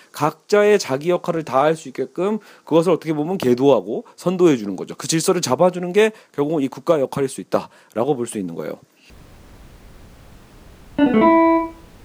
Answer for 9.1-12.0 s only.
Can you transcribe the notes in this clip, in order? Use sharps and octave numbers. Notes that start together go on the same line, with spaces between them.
D4
B3
A3
E4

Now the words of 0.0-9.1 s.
각자의 자기 역할을 다할 수 있게끔 그것을 어떻게 보면 계도하고 선도해 주는 거죠. 그 질서를 잡아주는 게 결국은 이 국가의 역할일 수 있다라고 볼 수 있는 거예요.